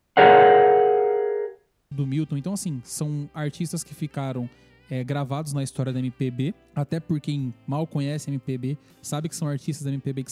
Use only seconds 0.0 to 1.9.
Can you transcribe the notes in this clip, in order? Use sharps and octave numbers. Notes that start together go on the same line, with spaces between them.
G4 G#4 A#4 C#5 F5 F#5